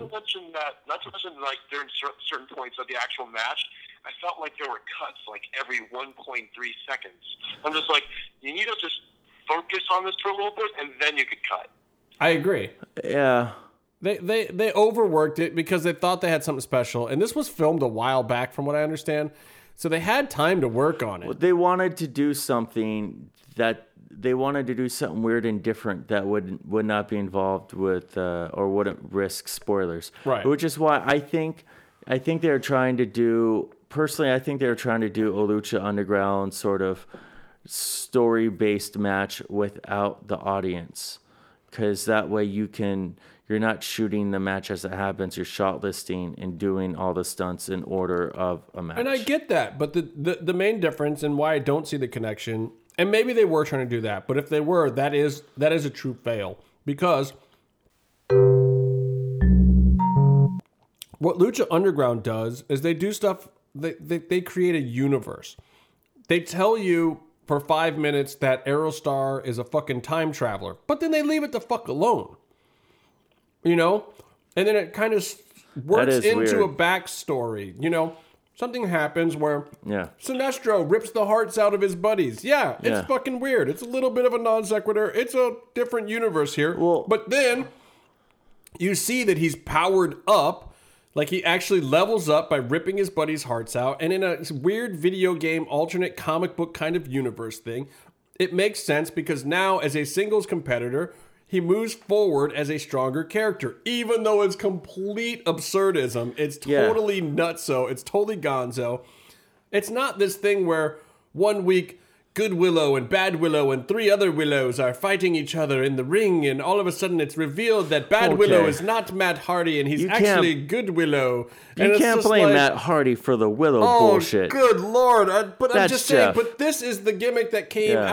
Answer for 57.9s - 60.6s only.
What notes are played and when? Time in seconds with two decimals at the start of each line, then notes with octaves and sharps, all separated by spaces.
58.30 C3 G4 B4
59.41 C2 F#3
59.99 A#5
60.16 C#3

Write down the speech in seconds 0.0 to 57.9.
to mention that, not to mention like during certain points of the actual match, I felt like there were cuts like every 1.3 seconds. I'm just like, you need to just focus on this for a little bit, and then you could cut. I agree. Yeah. They, they they overworked it because they thought they had something special, and this was filmed a while back, from what I understand. So they had time to work on it. They wanted to do something that they wanted to do something weird and different that would would not be involved with uh, or wouldn't risk spoilers. Right. Which is why I think I think they're trying to do personally. I think they're trying to do a Lucha Underground sort of story based match without the audience, because that way you can. You're not shooting the match as it happens. You're shot listing and doing all the stunts in order of a match. And I get that, but the, the the main difference and why I don't see the connection, and maybe they were trying to do that, but if they were, that is that is a true fail because